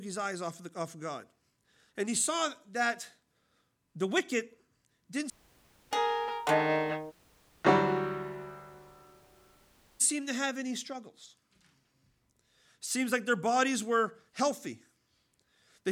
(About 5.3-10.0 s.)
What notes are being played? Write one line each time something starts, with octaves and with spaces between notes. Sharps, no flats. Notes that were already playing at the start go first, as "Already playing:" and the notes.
G#4 A#4
D3 D#3 G#3
D2 E3 F#3 G3 F#4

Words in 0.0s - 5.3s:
his eyes off of, the, off of God. And he saw that the wicked didn't